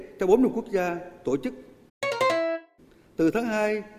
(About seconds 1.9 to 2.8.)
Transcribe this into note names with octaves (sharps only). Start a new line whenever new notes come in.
C#5
A#4
C5
E4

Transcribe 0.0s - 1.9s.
cho 40 quốc gia, tổ chức.